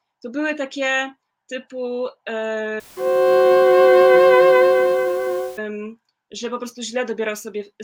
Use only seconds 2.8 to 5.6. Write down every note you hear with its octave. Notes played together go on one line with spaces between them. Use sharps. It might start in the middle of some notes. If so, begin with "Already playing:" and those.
F#4 C5